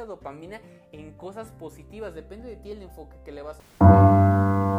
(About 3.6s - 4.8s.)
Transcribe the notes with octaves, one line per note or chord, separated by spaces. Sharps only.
G2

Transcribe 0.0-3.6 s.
dopamina en cosas positivas. Depende de ti el enfoque que le vas